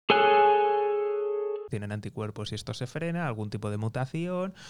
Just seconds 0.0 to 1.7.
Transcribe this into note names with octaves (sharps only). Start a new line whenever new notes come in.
G#4 A4 C#5 G#5 F#6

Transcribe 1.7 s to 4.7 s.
tienen anticuerpos y esto se frena, algún tipo de mutación